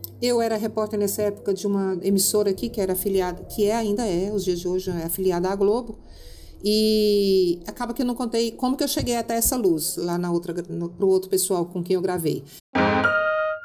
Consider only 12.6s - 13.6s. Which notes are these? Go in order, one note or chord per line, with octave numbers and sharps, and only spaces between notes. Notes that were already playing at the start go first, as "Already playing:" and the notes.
F2 G#2 C4
D#5 F6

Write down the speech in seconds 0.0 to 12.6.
eu era repórter nessa época de uma emissora aqui que era afiliada, que é ainda é, os dias de hoje é afiliada à Globo. E acaba que eu não contei como que eu cheguei até essa luz lá na outra para o outro pessoal com quem eu gravei.